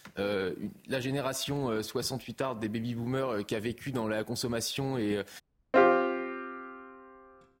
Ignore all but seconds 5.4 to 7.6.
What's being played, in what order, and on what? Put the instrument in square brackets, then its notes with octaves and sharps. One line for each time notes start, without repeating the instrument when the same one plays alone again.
[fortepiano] C4 F4 G4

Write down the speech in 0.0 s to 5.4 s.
la génération 68 art des baby boomers qui a vécu dans la consommation et,